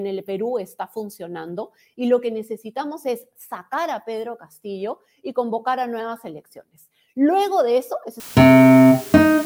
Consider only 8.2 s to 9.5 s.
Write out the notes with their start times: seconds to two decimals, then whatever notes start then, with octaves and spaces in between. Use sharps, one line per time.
8.37 C3
9.14 D#4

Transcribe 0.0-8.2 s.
el Perú está funcionando y lo que necesitamos es sacar a Pedro Castillo y convocar a nuevas elecciones. Luego de eso, ese